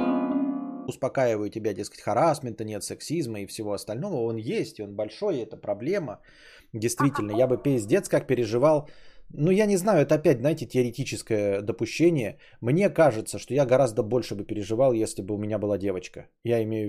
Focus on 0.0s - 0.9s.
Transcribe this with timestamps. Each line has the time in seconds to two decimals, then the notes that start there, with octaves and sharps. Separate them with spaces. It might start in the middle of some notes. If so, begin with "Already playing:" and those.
Already playing: F3 G#3 B3 C4 D4
0.09 C#4
0.32 C#4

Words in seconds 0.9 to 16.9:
успокаиваю тебя, дескать, харасмента нет, сексизма и всего остального. Он есть, он большой, это проблема. Действительно, я бы пиздец как переживал ну, я не знаю, это опять, знаете, теоретическое допущение. Мне кажется, что я гораздо больше бы переживал, если бы у меня была девочка. Я имею